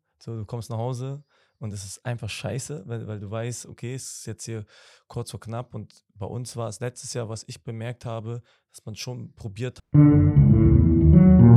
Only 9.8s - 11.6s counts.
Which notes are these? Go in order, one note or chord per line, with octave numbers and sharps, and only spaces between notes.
D3
F#1
C#2
A2
E2
E3
D#2
F#3
A#2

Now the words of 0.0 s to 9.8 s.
So, du kommst nach Hause und es ist einfach scheiße, weil, weil du weißt, okay, es ist jetzt hier kurz vor knapp. Und bei uns war es letztes Jahr, was ich bemerkt habe, dass man schon probiert